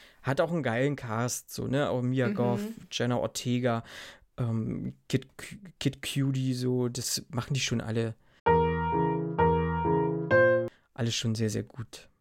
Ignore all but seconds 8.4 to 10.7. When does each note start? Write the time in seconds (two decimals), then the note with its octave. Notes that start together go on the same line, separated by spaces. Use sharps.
8.46 E2 A#4
8.92 C#3 E3
9.38 E2 A#4
9.85 C#3 E3
10.31 A#2 C5